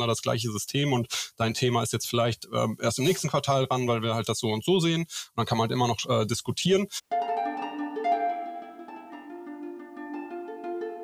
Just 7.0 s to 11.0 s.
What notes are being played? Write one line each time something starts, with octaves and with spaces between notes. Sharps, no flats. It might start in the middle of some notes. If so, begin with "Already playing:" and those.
A4 F5
A#5
A4 A5
G5
D4
A5
D4 A#5
D4
A4
F5
E4 G5
E4
E4
E4
E4
A5
E4
D4 A#5
F4
D4
F4
D4
D4
F4 A5
F4
A4
F4
A4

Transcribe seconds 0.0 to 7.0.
da das gleiche System und dein Thema ist jetzt vielleicht äh, erst im nächsten Quartal ran, weil wir halt das so und so sehen. Und dann kann man halt immer noch äh, diskutieren.